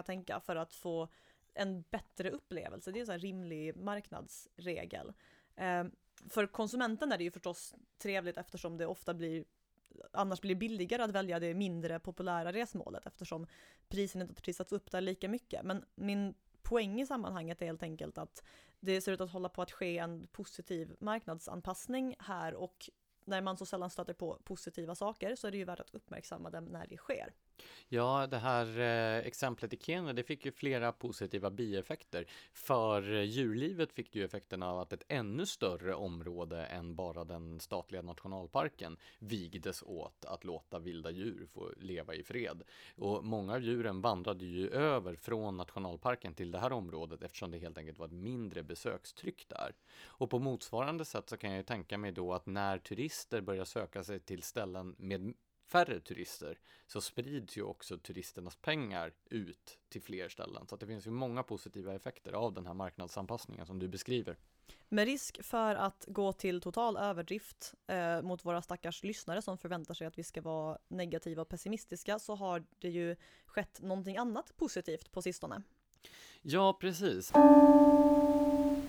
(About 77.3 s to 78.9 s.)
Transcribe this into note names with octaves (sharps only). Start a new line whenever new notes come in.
C#4 D4 D5 A5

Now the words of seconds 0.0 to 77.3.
tänka för att få en bättre upplevelse. Det är en sån rimlig marknadsregel. Eh, för konsumenten är det ju förstås trevligt eftersom det ofta blir annars blir det billigare att välja det mindre populära resmålet eftersom priserna inte trissats upp där lika mycket. Men min poäng i sammanhanget är helt enkelt att det ser ut att hålla på att ske en positiv marknadsanpassning här och när man så sällan stöter på positiva saker så är det ju värt att uppmärksamma dem när det sker. Ja, det här eh, exemplet i Kenya, det fick ju flera positiva bieffekter. För eh, djurlivet fick det ju effekten av att ett ännu större område än bara den statliga nationalparken vigdes åt att låta vilda djur få leva i fred. Och många av djuren vandrade ju över från nationalparken till det här området eftersom det helt enkelt var ett mindre besökstryck där. Och på motsvarande sätt så kan jag ju tänka mig då att när turister börjar söka sig till ställen med färre turister så sprids ju också turisternas pengar ut till fler ställen. Så att det finns ju många positiva effekter av den här marknadsanpassningen som du beskriver. Med risk för att gå till total överdrift eh, mot våra stackars lyssnare som förväntar sig att vi ska vara negativa och pessimistiska så har det ju skett någonting annat positivt på sistone. Ja, precis.